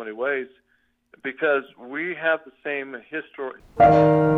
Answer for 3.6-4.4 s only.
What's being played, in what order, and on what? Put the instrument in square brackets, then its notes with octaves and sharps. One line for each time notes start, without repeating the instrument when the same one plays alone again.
[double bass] D#3 [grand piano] D5 F5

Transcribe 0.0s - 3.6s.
many ways because we have the same histor-